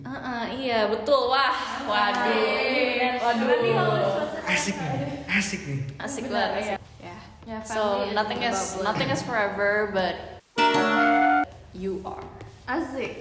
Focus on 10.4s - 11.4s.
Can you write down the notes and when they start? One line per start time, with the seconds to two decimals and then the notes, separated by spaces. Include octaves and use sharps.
10.58 D4 F#4 A#4 D5 E5 A#5
10.74 A3 D4 C#5 F#5
10.97 F5 F#5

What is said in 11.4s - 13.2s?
you are Asik.